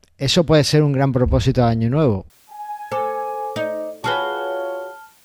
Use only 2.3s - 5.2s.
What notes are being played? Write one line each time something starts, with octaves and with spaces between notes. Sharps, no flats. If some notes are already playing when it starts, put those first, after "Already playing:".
G#5
A4 C5 D6
D#4
F4 F#4 G#4 B4 C#5 A5 F6 G7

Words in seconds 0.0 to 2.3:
eso puede ser un gran propósito de Año Nuevo.